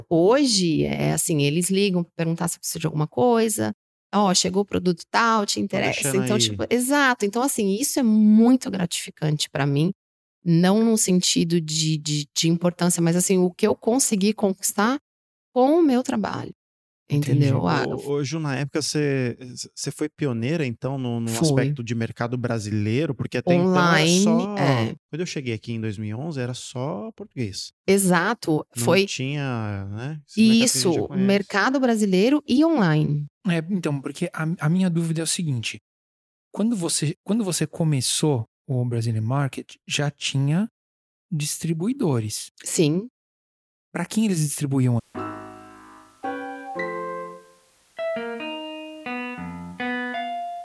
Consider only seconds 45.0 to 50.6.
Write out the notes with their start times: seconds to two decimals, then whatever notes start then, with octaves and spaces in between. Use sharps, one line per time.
45.15 G#1 F#4 E6
46.24 C#4 B4 G5
46.75 F3 A3 C5 B6
47.99 E5
48.16 A#3
48.40 D#4
49.06 B3
49.38 F2
49.80 B3
50.14 F5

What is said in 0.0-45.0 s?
Né? Hoje, é assim, eles ligam para perguntar se precisa de alguma coisa. Ó, oh, chegou o produto tal, te interessa. Então, aí. tipo, exato. Então, assim, isso é muito gratificante para mim. Não no sentido de, de, de importância, mas assim, o que eu consegui conquistar com o meu trabalho. Entendeu? Ah, Hoje, na época, você, você foi pioneira, então, no, no aspecto de mercado brasileiro? Porque até Online, então era só... É. Quando eu cheguei aqui em 2011, era só português. Exato. Não foi... tinha, né? Isso, mercado brasileiro e online. É, então, porque a, a minha dúvida é o seguinte. Quando você, quando você começou o Brazilian Market, já tinha distribuidores. Sim. Para quem eles distribuíam